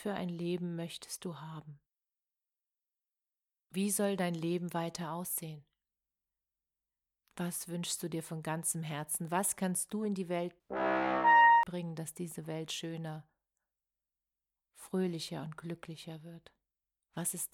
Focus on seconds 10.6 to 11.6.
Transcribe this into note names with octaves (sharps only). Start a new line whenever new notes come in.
C2
A#5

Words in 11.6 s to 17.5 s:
bringen, dass diese Welt schöner, fröhlicher und glücklicher wird? Was ist